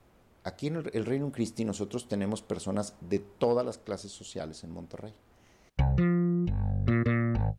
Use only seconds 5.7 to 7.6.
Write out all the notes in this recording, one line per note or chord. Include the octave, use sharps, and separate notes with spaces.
C2
F3
G1
A#2
A#2
G#1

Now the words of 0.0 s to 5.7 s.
aquí en el, Reino Cristi nosotros tenemos personas de todas las clases sociales en Monterrey.